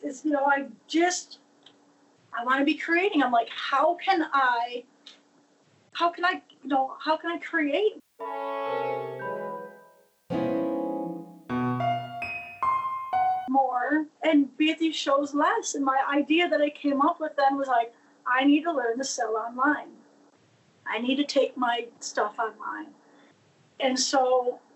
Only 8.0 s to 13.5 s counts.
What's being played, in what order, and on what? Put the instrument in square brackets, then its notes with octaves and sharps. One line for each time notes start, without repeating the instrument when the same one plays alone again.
[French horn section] C#4 A4 [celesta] E5 B5
[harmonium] C3 [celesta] A#4 C5
[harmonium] E3 F#3 G#3 [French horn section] B4 [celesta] B5 G6
[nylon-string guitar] F3 G#3 B3 C#4 D#4 E4
[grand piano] B2
F5
D#7
C6
F#5